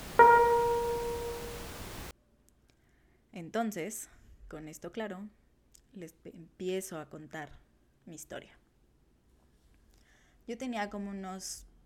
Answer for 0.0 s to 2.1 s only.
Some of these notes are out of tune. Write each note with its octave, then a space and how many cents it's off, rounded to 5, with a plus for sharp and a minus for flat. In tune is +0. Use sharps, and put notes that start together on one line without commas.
A#4 +20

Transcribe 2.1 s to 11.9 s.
Entonces, con esto claro, les empiezo a contar mi historia. Yo tenía como unos